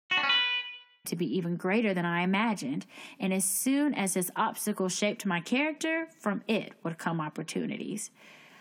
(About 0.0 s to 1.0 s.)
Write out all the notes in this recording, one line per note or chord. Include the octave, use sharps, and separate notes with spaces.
F#4
D4
C#4
B4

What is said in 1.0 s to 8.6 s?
to be even greater than I imagined. And as soon as this obstacle shaped my character, from it would come opportunities.